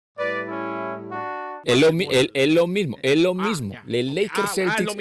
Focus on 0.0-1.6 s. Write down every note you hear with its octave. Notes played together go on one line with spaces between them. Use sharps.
A2 G3 B4 D5
C#4 E4
D4 F#4